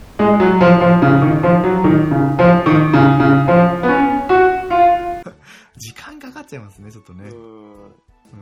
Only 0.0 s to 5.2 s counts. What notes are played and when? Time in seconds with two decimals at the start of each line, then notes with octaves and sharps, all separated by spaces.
0.19 G#3
0.40 F#3
0.61 F3
0.81 F3
1.02 C#3
1.22 D#3
1.43 F3
1.64 F#3
1.84 D#3
2.11 C#3
2.39 F3
2.66 D#3
2.93 C#3
3.20 C#3
3.48 F3
3.83 B3
3.88 C#4
4.29 F#4
4.70 F4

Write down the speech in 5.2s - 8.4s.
時間かかっちゃいますねちょっとね、分。うん。うん